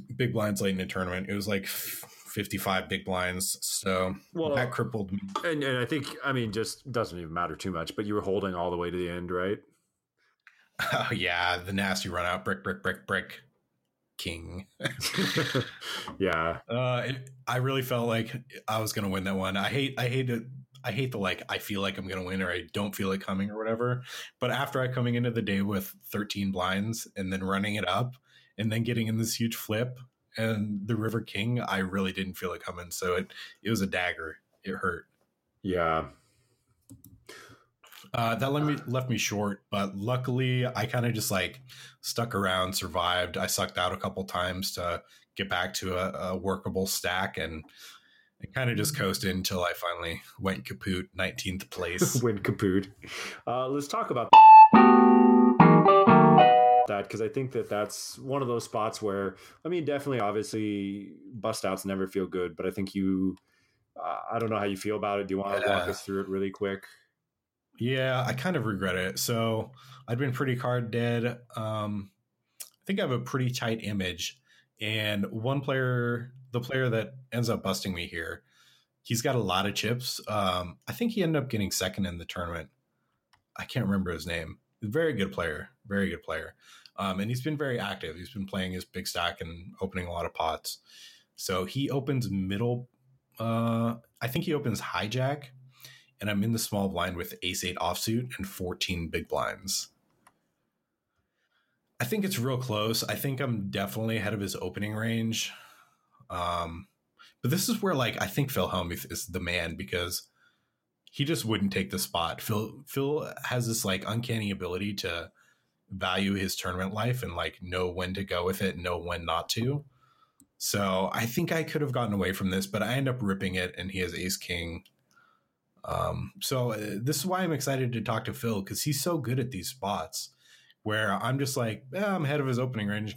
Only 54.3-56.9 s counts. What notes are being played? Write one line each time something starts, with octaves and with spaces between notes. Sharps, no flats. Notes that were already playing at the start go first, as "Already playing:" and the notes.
A5
A3 B3 F#4 G4
E3 F#3 G#3 A#3 D#4
G4 D5
D#3 F3 F#3 A3 A#3
B4 D#5 F#5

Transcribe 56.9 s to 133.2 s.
that because I think that that's one of those spots where, I mean, definitely, obviously, bust outs never feel good, but I think you, uh, I don't know how you feel about it. Do you want to walk us through it really quick? Yeah, I kind of regret it. So I'd been pretty card dead. Um, I think I have a pretty tight image. And one player, the player that ends up busting me here, he's got a lot of chips. Um, I think he ended up getting second in the tournament. I can't remember his name. Very good player, very good player. Um, and he's been very active. He's been playing his big stack and opening a lot of pots. So he opens middle. Uh, I think he opens hijack, and I'm in the small blind with ace eight offsuit and 14 big blinds. I think it's real close. I think I'm definitely ahead of his opening range. Um, but this is where like I think Phil Hellmuth is the man because he just wouldn't take the spot. Phil Phil has this like uncanny ability to value his tournament life and like know when to go with it, know when not to. So I think I could have gotten away from this, but I end up ripping it, and he has Ace King. Um, so uh, this is why I'm excited to talk to Phil because he's so good at these spots where I'm just like, eh, I'm ahead of his opening range,